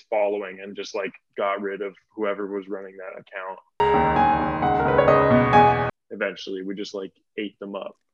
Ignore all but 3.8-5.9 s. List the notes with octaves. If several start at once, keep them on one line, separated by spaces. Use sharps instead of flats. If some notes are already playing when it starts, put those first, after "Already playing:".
Already playing: C#2 C#3 A#5
D#2
D#2 G#5
D#2
C#2 F#5
A#4
C#2 B4
C#5
C#2 D#5
B2
E2 G#5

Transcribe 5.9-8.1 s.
eventually. We just like ate them up